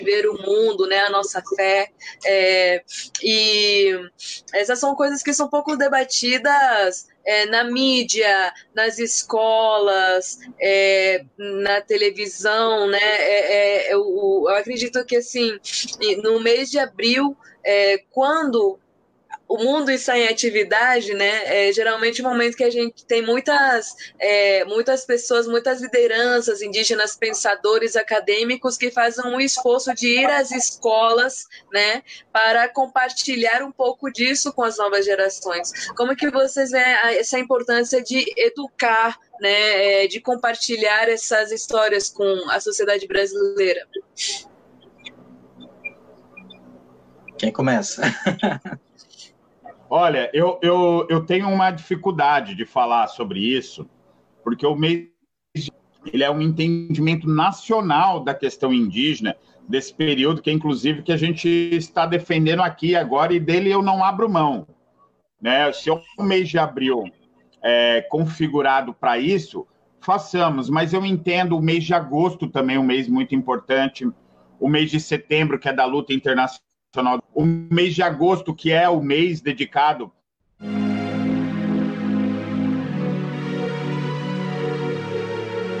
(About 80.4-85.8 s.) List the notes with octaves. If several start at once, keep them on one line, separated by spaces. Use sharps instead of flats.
G#2 E3 G#3 C4 F5
D3 F#3 B3
A#4
B4
A#4
A2 F#3 A3
A#4